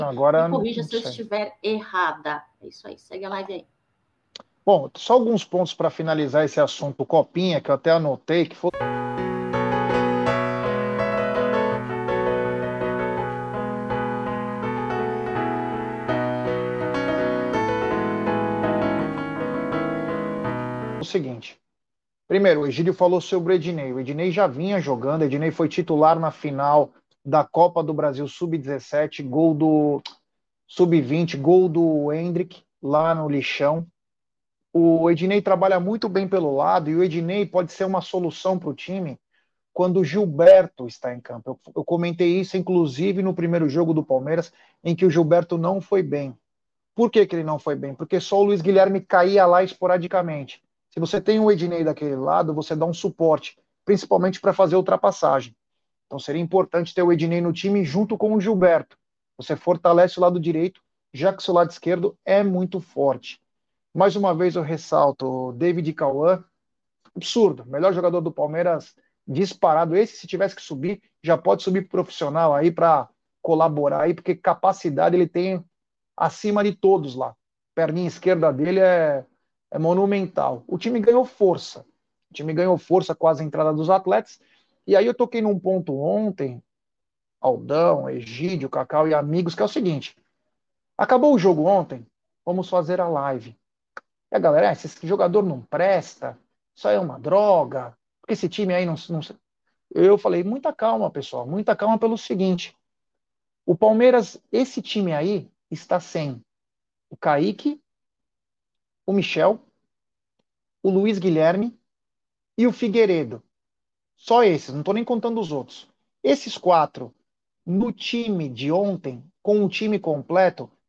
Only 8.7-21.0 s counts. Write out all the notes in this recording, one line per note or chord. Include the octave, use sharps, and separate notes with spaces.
C#5
B2 G#4 B4
F#3 B3
B2 A4 C#5
G#4 B4
F#3 B3 G#4 B4
B2 C#5 E5
G#3 B3
B2 C#5 E5
E5
B4 D#5
G#3 B3 B4 D#5
A4 C#5
B2
F#4 A4
F#3 B3 A4 C#5
B4 D#5
B2
B4 D#5
F#3 B3 B4 D#5
A4 C#5
B2 G#4 B4
G#3 B3
B2 G#4 B4
G#3 B3
B2 A4
G#4
F#4 A4
A3
F#4
B2 E4 G#4
A3
B2 D#4 F#4
F#3 B3
B2 D#4
C#4
D#4
F#3 B3
A2 A4
B4
F#4 A4
E3 G#3 B3
A2 G#4 B4
E3 G#3 B3 D#4 F#4
C#4 E4
D#3 C#4
C#4
G#3 B3 D#4
C#4 E4
D#3 C#4 E4
G#3 B3
B2 D#4
A3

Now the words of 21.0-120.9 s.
o seguinte. Primeiro, o Egídio falou sobre o Ednei. O Ednei já vinha jogando, o Ednei foi titular na final da Copa do Brasil Sub-17, gol do sub-20, gol do Hendrick lá no lixão. O Ednei trabalha muito bem pelo lado e o Ednei pode ser uma solução para o time quando o Gilberto está em campo. Eu, eu, comentei isso, inclusive, no primeiro jogo do Palmeiras, em que o Gilberto não foi bem. Por que, que ele não foi bem? Porque só o Luiz Guilherme caía lá esporadicamente. Se você tem o Ednei daquele lado, você dá um suporte, principalmente para fazer ultrapassagem. Então seria importante ter o Ednei no time junto com o Gilberto. Você fortalece o lado direito, já que seu lado esquerdo é muito forte. Mais uma vez eu ressalto, David Cauã, absurdo, melhor jogador do Palmeiras disparado. Esse, se tivesse que subir, já pode subir pro profissional aí para colaborar aí, porque capacidade ele tem acima de todos lá. Perninha esquerda dele é, é monumental. O time ganhou força. O time ganhou força com as entradas dos atletas. E aí eu toquei num ponto ontem Aldão, Egídio, Cacau e amigos, que é o seguinte: acabou o jogo ontem, vamos fazer a live. E a galera, ah, esse jogador não presta, isso aí é uma droga, porque esse time aí não, não. Eu falei, muita calma, pessoal, muita calma pelo seguinte: o Palmeiras, esse time aí, está sem o Kaique, o Michel, o Luiz Guilherme e o Figueiredo. Só esses, não estou nem contando os outros. Esses quatro no time de ontem, com o time completo,